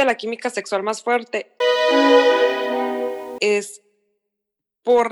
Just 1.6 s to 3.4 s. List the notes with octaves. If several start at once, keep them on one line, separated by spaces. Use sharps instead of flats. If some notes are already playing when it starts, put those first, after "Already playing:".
Already playing: B4 D#5
C#4 E4 G#4
B3 E4 G4
B3 D#4 G4